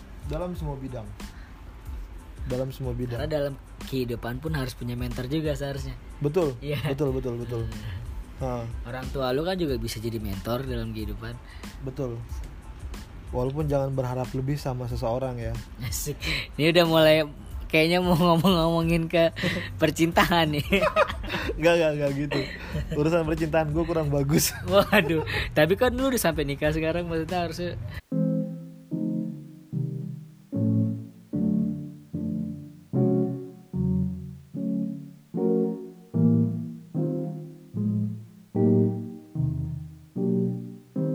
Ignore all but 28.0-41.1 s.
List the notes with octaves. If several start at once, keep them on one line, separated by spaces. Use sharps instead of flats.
E3 G#3 C4
D3 F3 A3 C4 D#4
C3 D#3 G3
A2 F3 A3 C#4
F#2 D3 F#3 A3 D4
F#2 D3 F3 A3 D4
C3 F3 G#3 C#4 F#4
E2 C#3 F#3
D3 F#3 A3 C#4
F3 A3 C#4 F#4 A#4
A2 E3 G3 A#3
D#3 G3 C4 F4
A2 F3 G#3
A2 F#3 A#3 D#4 G4
E2 C3 D#3
B2 F#3 A#3 D4 G4
D#3 G3 C4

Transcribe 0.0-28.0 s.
Dalam semua bidang. Dalam semua karena bidang dalam kehidupan pun harus punya mentor juga seharusnya. Betul. Iya. betul betul betul Ha, orang tua lu kan juga bisa jadi mentor dalam kehidupan. Betul. Walaupun jangan berharap lebih sama seseorang ya. Asik. ini udah mulai kayaknya mau ngomong-ngomongin ke percintaan nih. Enggak, enggak, enggak gitu. Urusan percintaan gue kurang bagus. Waduh. Tapi kan lu udah sampai nikah sekarang maksudnya harusnya